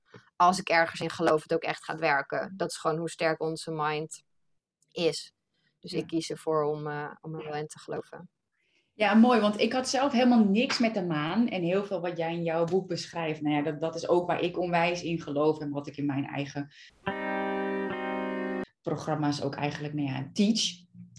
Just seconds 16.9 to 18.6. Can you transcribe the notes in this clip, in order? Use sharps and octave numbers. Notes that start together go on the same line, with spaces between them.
G3 C4 D#4 G4
G3 C4 D#4 F#4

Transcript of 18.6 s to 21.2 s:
programma's ook eigenlijk nou ja, teach.